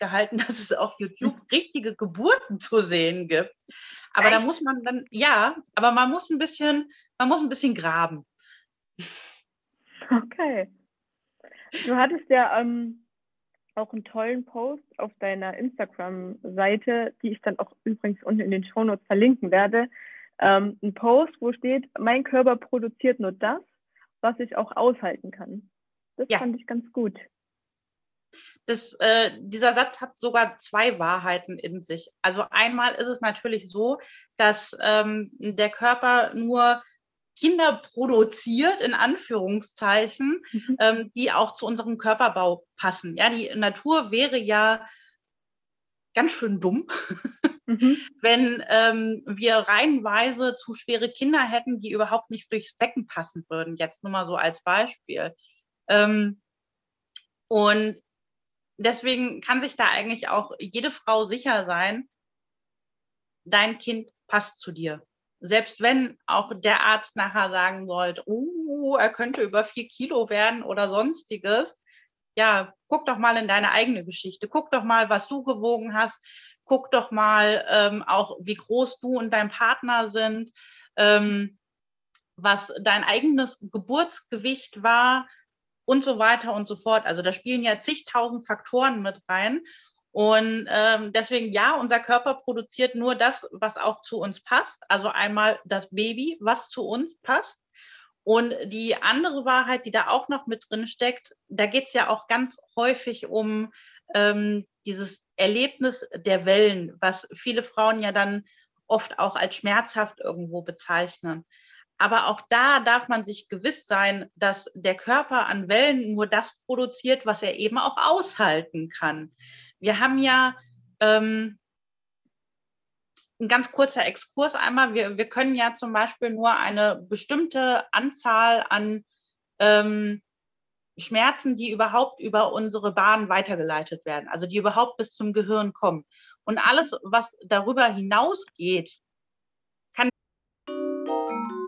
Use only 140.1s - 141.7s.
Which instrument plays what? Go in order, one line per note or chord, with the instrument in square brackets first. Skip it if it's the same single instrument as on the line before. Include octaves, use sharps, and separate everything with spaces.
[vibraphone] C#4 D#4 F#4 D5
D#4 A#4 C5 E5 G5 A#5
G#3 A#3 A#5 E6
F#4 C6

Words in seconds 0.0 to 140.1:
gehalten, dass es auf YouTube richtige Geburten zu sehen gibt. Aber da muss man dann, ja, aber man muss ein bisschen, man muss ein bisschen graben. Okay. Du hattest ja ähm, auch einen tollen Post auf deiner Instagram-Seite, die ich dann auch übrigens unten in den Shownotes verlinken werde. Ähm, ein Post, wo steht, mein Körper produziert nur das, was ich auch aushalten kann. Das ja. fand ich ganz gut. Das, äh, dieser Satz hat sogar zwei Wahrheiten in sich. Also einmal ist es natürlich so, dass ähm, der Körper nur Kinder produziert, in Anführungszeichen, mhm. ähm, die auch zu unserem Körperbau passen. Ja, die Natur wäre ja ganz schön dumm, mhm. wenn ähm, wir reihenweise zu schwere Kinder hätten, die überhaupt nicht durchs Becken passen würden. Jetzt nur mal so als Beispiel. Ähm, und deswegen kann sich da eigentlich auch jede Frau sicher sein, dein Kind passt zu dir. Selbst wenn auch der Arzt nachher sagen sollte, uh, er könnte über vier Kilo werden oder sonstiges, ja, guck doch mal in deine eigene Geschichte, guck doch mal, was du gewogen hast, guck doch mal ähm, auch, wie groß du und dein Partner sind, ähm, was dein eigenes Geburtsgewicht war und so weiter und so fort. Also da spielen ja zigtausend Faktoren mit rein. Und ähm, deswegen, ja, unser Körper produziert nur das, was auch zu uns passt. Also einmal das Baby, was zu uns passt. Und die andere Wahrheit, die da auch noch mit drin steckt, da geht es ja auch ganz häufig um ähm, dieses Erlebnis der Wellen, was viele Frauen ja dann oft auch als schmerzhaft irgendwo bezeichnen. Aber auch da darf man sich gewiss sein, dass der Körper an Wellen nur das produziert, was er eben auch aushalten kann. Wir haben ja ähm, ein ganz kurzer Exkurs einmal. Wir, wir können ja zum Beispiel nur eine bestimmte Anzahl an ähm, Schmerzen, die überhaupt über unsere Bahn weitergeleitet werden, also die überhaupt bis zum Gehirn kommen. Und alles, was darüber hinausgeht, kann